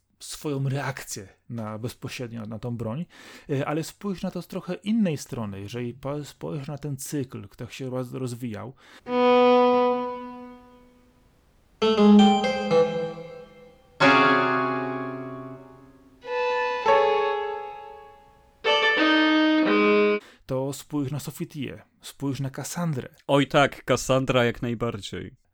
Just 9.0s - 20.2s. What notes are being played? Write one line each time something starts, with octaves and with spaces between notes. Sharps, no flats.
B3
A3
G#3
G5
C5
E3
C3 C#4 F#4 G#4 D5 F5
B4 A5
G#4 A4 C#5
A4 D5
D#4
G#3